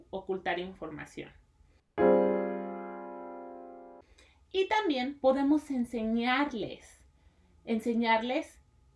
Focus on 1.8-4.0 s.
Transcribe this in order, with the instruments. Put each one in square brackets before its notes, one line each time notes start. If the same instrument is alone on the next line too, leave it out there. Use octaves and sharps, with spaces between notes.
[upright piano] G3 C4 F4 G#4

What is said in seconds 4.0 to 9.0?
Y también podemos enseñarles, enseñarles